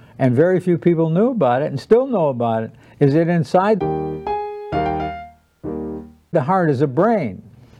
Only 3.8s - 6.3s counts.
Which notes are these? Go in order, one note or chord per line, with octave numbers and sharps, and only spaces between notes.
D#2 D#3 G3 A#3 G4 G5
G#4 G#5
D#2 D#3 G3 A#3 F5
G5
F5
D#2 D#3 G3 A#3